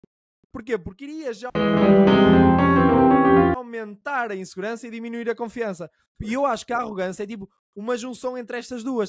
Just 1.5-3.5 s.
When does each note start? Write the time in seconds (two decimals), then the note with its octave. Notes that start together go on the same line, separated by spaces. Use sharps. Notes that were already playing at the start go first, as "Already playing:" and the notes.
1.55 E3 G#3
1.73 E3 G#3
1.81 G3
1.90 E3
2.07 C3 G#3
2.24 F2
2.33 C4
2.42 F2
2.59 C3 C#4
2.76 E3 C4
2.89 A#3
2.93 C3 C4
3.10 E3 C#4
3.25 F2 G4
3.36 F4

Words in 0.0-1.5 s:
Porquê? Porque iria já